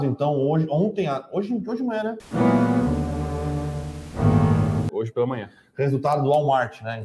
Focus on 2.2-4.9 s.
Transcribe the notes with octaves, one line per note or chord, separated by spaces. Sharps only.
A#2 E3 F#3 G#3 A#3 B3
D#2 D3
G1 E2 A2 D#3 A#3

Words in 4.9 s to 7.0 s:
Hoje pela manhã. Resultado do Walmart, né?